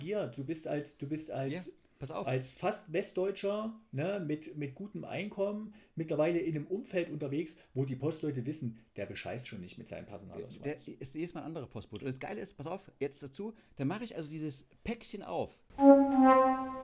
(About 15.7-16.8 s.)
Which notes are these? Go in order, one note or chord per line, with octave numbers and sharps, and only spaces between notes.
C#4
C4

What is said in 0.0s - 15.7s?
Ja. Du bist als, du bist als, ja, als fast Westdeutscher ne, mit, mit gutem Einkommen mittlerweile in einem Umfeld unterwegs, wo die Postleute wissen, der bescheißt schon nicht mit seinem Personalausweis. Der ist jedes Mal ein anderer Postbote. Und das Geile ist, pass auf, jetzt dazu, dann mache ich also dieses Päckchen auf